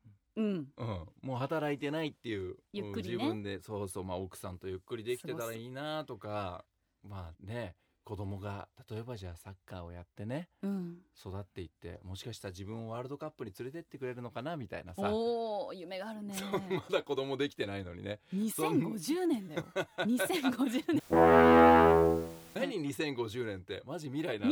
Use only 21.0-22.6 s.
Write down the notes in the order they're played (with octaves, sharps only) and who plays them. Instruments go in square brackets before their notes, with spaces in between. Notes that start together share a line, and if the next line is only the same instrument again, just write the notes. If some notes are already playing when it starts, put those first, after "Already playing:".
[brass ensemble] E2